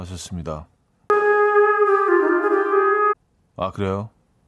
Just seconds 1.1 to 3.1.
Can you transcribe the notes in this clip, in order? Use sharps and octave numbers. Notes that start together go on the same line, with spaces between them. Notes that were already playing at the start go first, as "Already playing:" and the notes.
Already playing: G#4
G4
F4
D#4
F4
G#4
G4
G#4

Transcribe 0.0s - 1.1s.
하셨습니다.